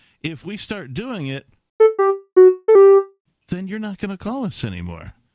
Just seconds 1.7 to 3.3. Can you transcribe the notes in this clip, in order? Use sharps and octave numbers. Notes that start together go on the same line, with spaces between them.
A4
G4
F#4
A4
G4